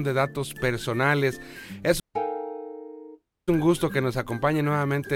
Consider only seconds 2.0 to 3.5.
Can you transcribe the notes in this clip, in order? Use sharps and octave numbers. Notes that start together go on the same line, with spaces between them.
D#4 A4 A#4 F5 G5 G#5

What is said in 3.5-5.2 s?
un gusto que nos acompañe nuevamente